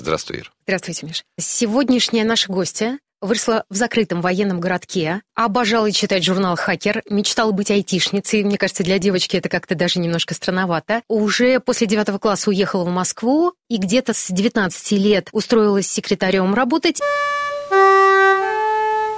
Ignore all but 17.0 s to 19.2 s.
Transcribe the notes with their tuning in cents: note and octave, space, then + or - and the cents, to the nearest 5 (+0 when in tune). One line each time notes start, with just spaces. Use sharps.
D5 -30
G4 -20
A4 -30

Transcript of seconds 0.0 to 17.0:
Здравствуй, Ир. Здравствуйте, Миш. Сегодняшняя наша гостья выросла в закрытом военном городке, обожала читать журнал «Хакер», мечтала быть айтишницей. Мне кажется, для девочки это как-то даже немножко странновато. Уже после девятого класса уехала в Москву и где-то с 19 лет устроилась секретарем работать,